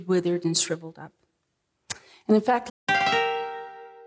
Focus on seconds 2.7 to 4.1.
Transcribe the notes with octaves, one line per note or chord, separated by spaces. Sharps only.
G4
F5
G4
E5
A#4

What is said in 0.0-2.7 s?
withered and shriveled up. And in fact,